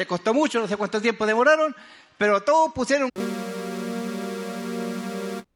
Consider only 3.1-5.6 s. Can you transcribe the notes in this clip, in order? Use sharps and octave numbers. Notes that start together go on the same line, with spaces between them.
F#3 G3 A#3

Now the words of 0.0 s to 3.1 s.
costó mucho, no sé cuánto tiempo demoraron, pero todos pusieron